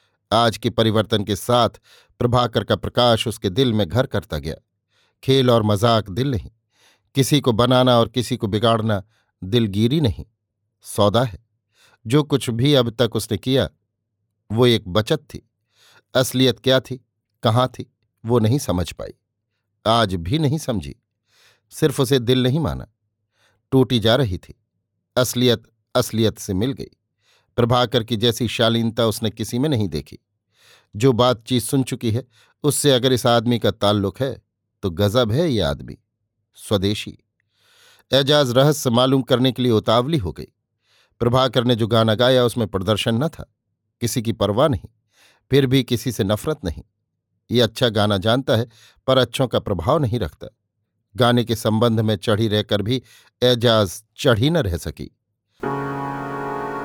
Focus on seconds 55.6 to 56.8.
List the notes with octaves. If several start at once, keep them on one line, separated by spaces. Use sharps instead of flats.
C#3 F3 A3 D4 F#4 A#4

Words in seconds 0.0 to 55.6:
आज के परिवर्तन के साथ प्रभाकर का प्रकाश उसके दिल में घर करता गया। खेल और मज़ाक दिल नहीं। किसी को बनाना और किसी को बिगाड़ना दिलगिरी नहीं। सौदा है। जो कुछ भी अब तक उसने किया, वो एक बचत थी। असलियत क्या थी? कहाँ थी? वो नहीं समझ पाई। आज भी नहीं समझी। सिर्फ़ उसे दिल नहीं माना। टूटी जा रही थी। असलियत असलियत से मिल गई। प्रभाकर की जैसी शालीनता उसने किसी में नहीं देखी। जो बातचीत सुन चुकी है, उससे अगर इस आदमी का ताल्लुक है तो गजब है ये आदमी। स्वदेशी। एजाज रहस्य मालूम करने के लिए उतावली हो गई। प्रभाकर ने जो गाना गाया, उसमें प्रदर्शन न था। किसी की परवाह नहीं। फिर भी किसी से नफरत नहीं। ये अच्छा गाना जानता है, पर अच्छों का प्रभाव नहीं रखता। गाने के संबंध में चढ़ी रहकर भी एजाज चढ़ी न रह सकी।